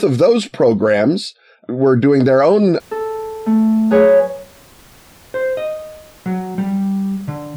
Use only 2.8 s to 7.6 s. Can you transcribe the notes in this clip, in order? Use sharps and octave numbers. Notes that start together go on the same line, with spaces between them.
A4
A3
F#3 G#4 B4 C#5
C5
D#5
F#3
G3
D3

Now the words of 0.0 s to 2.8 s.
of those programs were doing their own